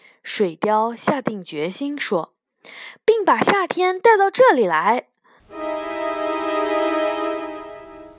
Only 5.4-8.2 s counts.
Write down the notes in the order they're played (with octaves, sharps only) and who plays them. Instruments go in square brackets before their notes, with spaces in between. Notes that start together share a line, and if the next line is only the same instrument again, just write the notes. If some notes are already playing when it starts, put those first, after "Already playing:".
[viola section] D#4 E4 G4 G#4 D#5 E5